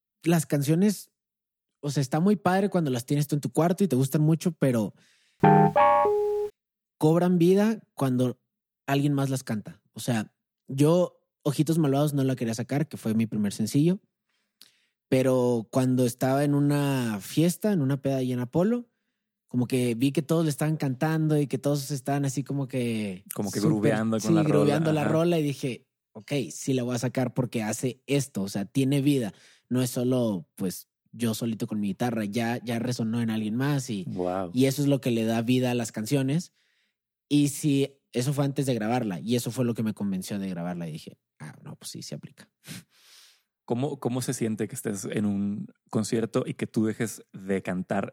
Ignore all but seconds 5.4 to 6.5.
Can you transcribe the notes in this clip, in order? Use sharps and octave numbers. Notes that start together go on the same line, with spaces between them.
D#3 G3 G#4 F5 G5 A5
D5 G#5 A#5 C#6
G#4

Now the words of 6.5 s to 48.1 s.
cobran vida cuando alguien más las canta. O sea, yo Ojitos Malvados no la quería sacar, que fue mi primer sencillo, pero cuando estaba en una fiesta, en una peda ahí en Apolo, como que vi que todos le estaban cantando y que todos estaban así como que... Como que grubeando con sí, la rola, grubeando la rola y dije, ok, sí la voy a sacar porque hace esto, o sea, tiene vida. No es solo, pues, yo solito con mi guitarra, ya, ya resonó en alguien más y, Wow. y eso es lo que le da vida a las canciones. Y si eso fue antes de grabarla y eso fue lo que me convenció de grabarla y dije, ah, no, pues sí, se aplica. ¿Cómo, ¿Cómo se siente que estés en un concierto y que tú dejes de cantar